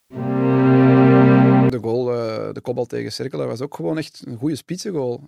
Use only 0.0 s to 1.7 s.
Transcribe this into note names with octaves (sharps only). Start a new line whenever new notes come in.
C3 G3 A#3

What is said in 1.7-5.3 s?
De goal, eh, de kopbal tegen Cerkelen, was ook gewoon echt een goede spitsengoal.